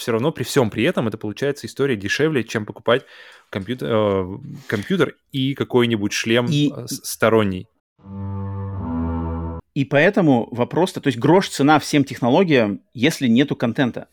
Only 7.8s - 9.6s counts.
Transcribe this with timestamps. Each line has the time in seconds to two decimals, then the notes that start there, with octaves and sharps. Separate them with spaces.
8.02 G2
8.77 E2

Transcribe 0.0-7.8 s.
все равно при всем при этом это получается история дешевле, чем покупать компьютер, э, компьютер и какой-нибудь шлем И- э, сторонний.